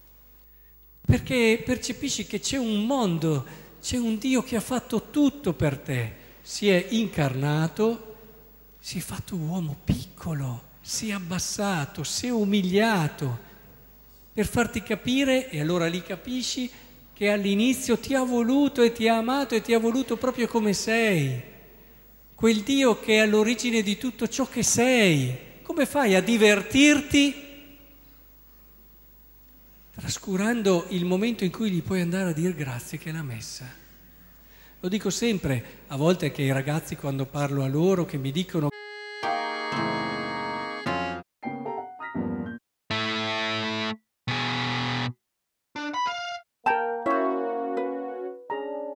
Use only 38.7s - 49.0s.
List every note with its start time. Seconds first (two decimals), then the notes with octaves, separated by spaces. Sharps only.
38.71 G#4
39.23 A#3 D#4 G4 A#4 F5 G5 C6 C#6
39.72 F#1 A2 E3 C4
40.86 F2 F#3 C4 C#4 F4 F5
41.43 C#3 A#3 B3 C#4 G5 C7
41.65 G4 A4 F5 G5 A#5
41.77 F#5
41.99 A#5 D#6 F6 A#6 B6
42.14 E2 G2 F3 A#3 B3 C#4
42.43 A#2 G6
42.91 A3 E4
44.28 B2 G#4
45.76 D4
45.94 B5
46.07 F5
46.66 A#3 A#4 G5 A5 A#5
47.06 C#4 E4 F#4 C5 C#5 E5
47.77 B4
48.50 C#4 D4 G#4 A#5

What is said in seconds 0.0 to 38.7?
Perché percepisci che c'è un mondo, c'è un Dio che ha fatto tutto per te, si è incarnato, si è fatto uomo piccolo, si è abbassato, si è umiliato per farti capire, e allora lì capisci, che all'inizio ti ha voluto e ti ha amato e ti ha voluto proprio come sei, quel Dio che è all'origine di tutto ciò che sei. Come fai a divertirti trascurando il momento in cui gli puoi andare a dire grazie che è la messa? Lo dico sempre, a volte che i ragazzi quando parlo a loro che mi dicono